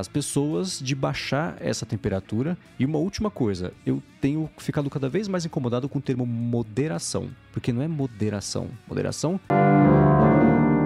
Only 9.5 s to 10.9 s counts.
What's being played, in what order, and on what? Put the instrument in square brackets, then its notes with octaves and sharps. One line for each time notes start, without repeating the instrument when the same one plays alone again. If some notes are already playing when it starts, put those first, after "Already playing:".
Already playing: [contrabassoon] G2 [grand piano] D3 G3 D4 F4
[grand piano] D2 D3 F3
[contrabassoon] A2 [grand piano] C3 D#3 G3 D4
[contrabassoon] A2
A#2